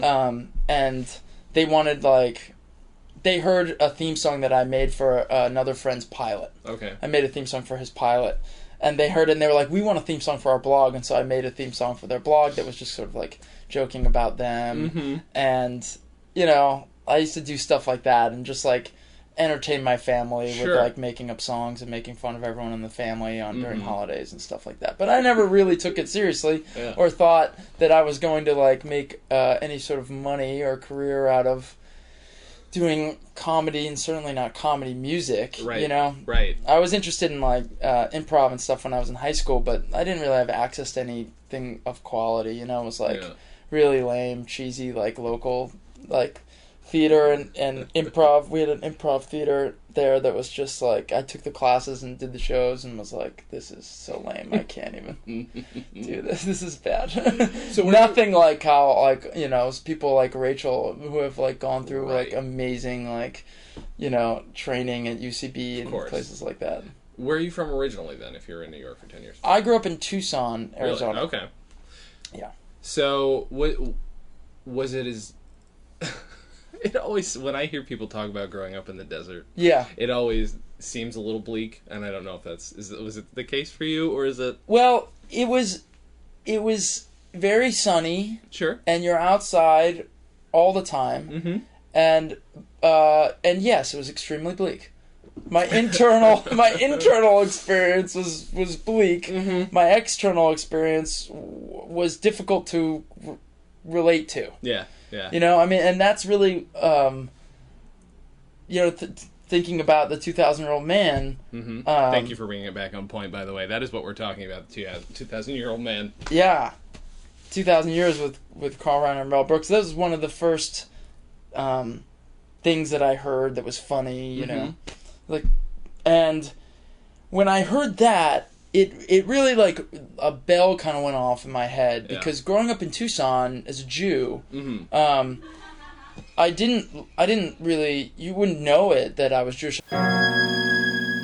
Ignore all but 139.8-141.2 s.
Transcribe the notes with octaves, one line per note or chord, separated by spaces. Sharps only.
B2 F#3 A#3 G#6